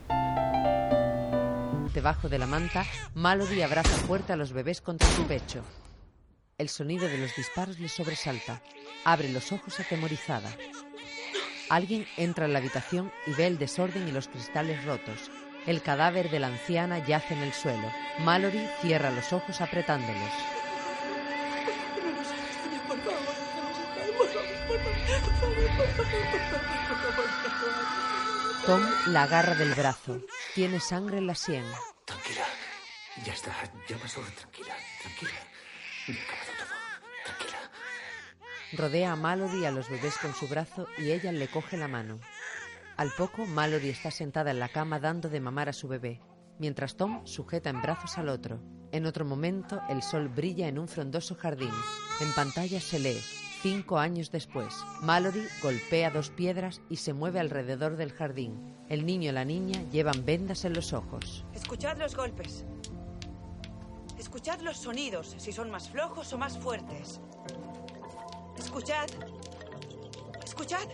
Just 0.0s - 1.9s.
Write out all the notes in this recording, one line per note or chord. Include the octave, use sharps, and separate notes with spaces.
C2 F5 A5
E5 G5
C2 G5
D5 F5
B2 D5
B3 D5
D3